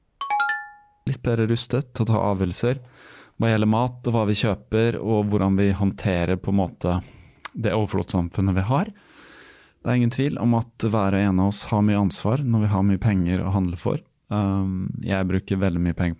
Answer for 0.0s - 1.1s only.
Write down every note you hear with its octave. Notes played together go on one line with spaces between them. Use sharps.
C#6
G#5
F6
A6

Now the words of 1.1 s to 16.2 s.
litt bedre rustet til å ta avgjørelser hva gjelder mat og hva vi kjøper, og hvordan vi håndterer på en måte det overflodssamfunnet vi har. Det er ingen tvil om at hver og en av oss har mye ansvar når vi har mye penger å handle for. Um, jeg bruker veldig mye penger